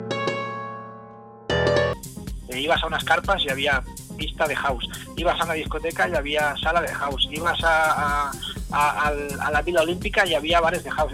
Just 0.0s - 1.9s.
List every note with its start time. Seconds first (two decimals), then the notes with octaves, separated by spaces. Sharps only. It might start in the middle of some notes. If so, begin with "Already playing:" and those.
Already playing: A#2 F#3 A3
0.11 C#5
0.27 C#5
1.50 E2 B2 G#3 D5
1.67 D5
1.76 C#5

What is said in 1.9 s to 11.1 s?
Eh, ibas a unas carpas y había pista de house. Ibas a una discoteca y había sala de house. Ibas a, a, la Vila Olímpica y había bares de house.